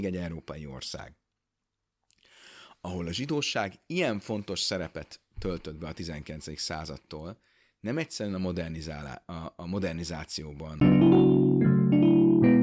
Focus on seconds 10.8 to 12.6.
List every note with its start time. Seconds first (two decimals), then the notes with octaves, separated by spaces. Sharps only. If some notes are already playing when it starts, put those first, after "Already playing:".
10.81 C#3 F#3 B3 D4
10.92 D4
11.01 E4
11.12 F#4
11.61 C#3 F#3 A3
11.92 D4
12.02 E4
12.42 B2 G#3 B3